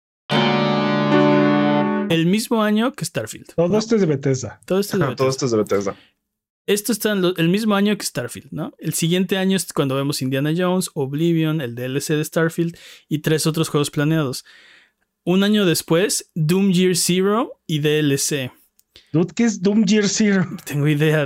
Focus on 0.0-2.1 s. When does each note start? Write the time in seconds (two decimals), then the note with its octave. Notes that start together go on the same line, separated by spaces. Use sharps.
0.31 D2 A#2 D3 G#3 C#4
1.12 D4 F#4